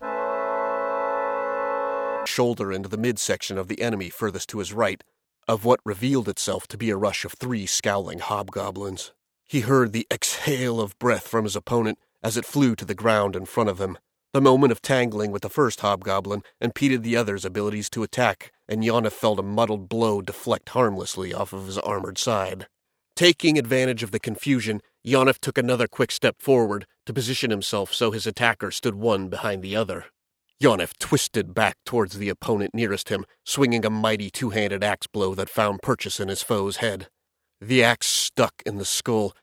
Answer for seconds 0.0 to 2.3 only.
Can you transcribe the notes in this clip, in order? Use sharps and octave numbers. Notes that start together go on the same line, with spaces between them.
A3 C#4 B4 C5 E5 A5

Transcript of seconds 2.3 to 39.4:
shoulder into the midsection of the enemy furthest to his right, of what revealed itself to be a rush of three scowling hobgoblins. He heard the exhale of breath from his opponent as it flew to the ground in front of him. The moment of tangling with the first hobgoblin impeded the other's abilities to attack, and Yonif felt a muddled blow deflect harmlessly off of his armored side. Taking advantage of the confusion, Yonif took another quick step forward to position himself so his attacker stood one behind the other. Yonif twisted back towards the opponent nearest him, swinging a mighty two handed axe blow that found purchase in his foe's head. The axe stuck in the skull,